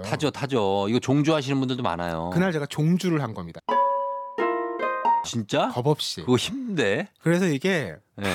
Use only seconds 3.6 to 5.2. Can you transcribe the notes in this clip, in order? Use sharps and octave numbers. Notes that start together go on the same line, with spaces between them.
C#5 B5
E4 F4 A#4
C5 D#5
A#5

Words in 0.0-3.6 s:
타죠, 타죠. 이거 종주 하시는 분들도 많아요. 그날 제가 종주를 한 겁니다.